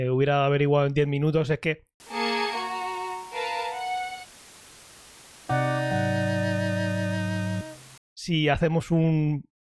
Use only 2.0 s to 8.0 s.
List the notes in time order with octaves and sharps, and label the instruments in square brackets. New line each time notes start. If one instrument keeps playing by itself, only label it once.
[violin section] A#3 G#4 A#4 A5 G#6 C#7
F#4 A#5
A#4 B4 F5 A5 A#5
F#5
[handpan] C3 F#5 [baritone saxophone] D#4 [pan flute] D5 [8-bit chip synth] D6
[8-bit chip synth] G#2 F#3 [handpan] F#5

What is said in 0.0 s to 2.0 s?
hubiera averiguado en 10 minutos es que